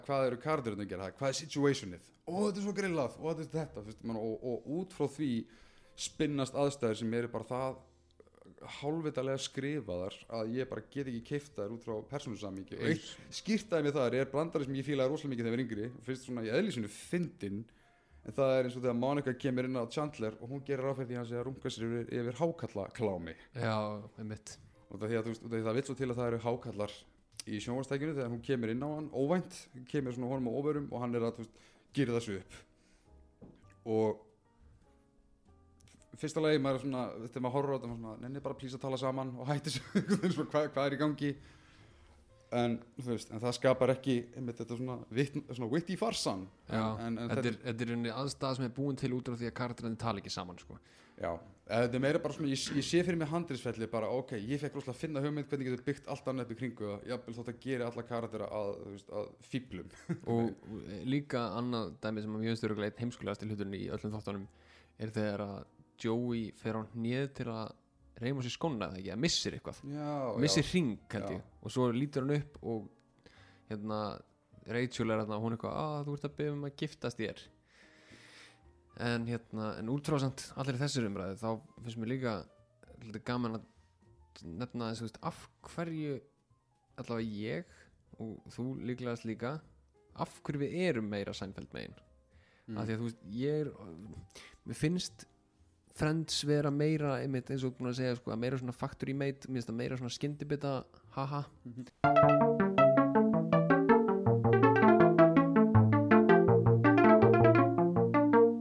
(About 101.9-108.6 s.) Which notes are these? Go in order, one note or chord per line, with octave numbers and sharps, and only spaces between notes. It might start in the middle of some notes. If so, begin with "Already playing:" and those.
D3 F5
E5
D3
E5
A#3
G3
C#3 E5
C#4
A3
E3
E3 D5
C#4 G4
A#3 A4
G3
A#2
A#2
G4
C#4 A4
G4
A3
F4
E3 F4
E3 E4
C#4
A3
A2
D4
A3 F4
F3 G4
A#2
A#2
D4 G4
F4
A3 E4
A#2 G4
F4
A#2 E4
C#4 F4
F3
A#2
D4
A#3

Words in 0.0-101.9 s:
hvað eru karakterinn að gera, það hvað er situationið? Ó, þetta er svo grillað, ó, þetta er þetta veist, man, og, og út frá því spinnast aðstæður sem eru bara það hálfvitalega skrifaðar að ég bara get ekki keifta þær út frá persónusamíki og eitt skýrtaði mig þar er brandari sem ég fílaði rosalega mikið þegar ég var yngri og finnst svona í eðlísinu fyndin en það er eins og þegar Monica kemur inn á Chandler og hún gerir hann sé að runga sér yfir, yfir hákalla klámi Já, einmitt. Og það, því að, þú veist, út af því það vill svo til að það eru hákallar í sjónvarstækjunu þegar hún kemur inn á hann óvænt, kemur svona honum á óverum og hann er að veist, gera þessu upp. Og fyrsta lagi maður er svona, þegar maður horfir á þetta maður svona, nenni bara plýsa að tala saman og hætti þessu hvað, hvað er í gangi? En, veist, en það skapar ekki einmitt þetta svona, vitn, svona witty farsan en, en, þetta, er, þetta er rauninni aðstæða sem er búin til út af því að karakterinn tala ekki saman sko. Já, eða þetta er meira bara svona, ég, ég sé fyrir mig handriðsfelli bara, ok, ég fekk rosalega að finna hugmynd hvernig getur byggt allt annað upp í kringu það, jafnvel þótt að gera alla karaktera að, veist, að fýblum. og og líka annað dæmi sem að mjög störu gleitt heimskulegast í hlutunni í öllum þáttunum er þegar að Joey fer á hnið til að reyma sér skonna eða ekki, að missir eitthvað. Já, missir hring held Já. ég. Og svo lítur hann upp og hérna Rachel er hérna hún eitthvað að þú ert að byggja um að giftast þér en hérna en útráðsamt allir þessir umræðu þá finnst mér líka lítið gaman að nefna þess að veist, af hverju allavega ég og þú líklegast líka af hverju við erum meira Seinfeld megin? Mm. af því að þú veist ég er mér finnst Friends vera meira einmitt eins og búin að segja sko, að meira svona factory made mér finnst það meira svona skyndibita haha.